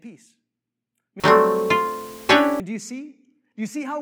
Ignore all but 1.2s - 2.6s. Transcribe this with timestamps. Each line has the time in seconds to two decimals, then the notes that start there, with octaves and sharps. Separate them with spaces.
1.24 F#3 G3 A3 C4
1.70 F4
2.29 C#4 D4 E4 G4 B4 C#5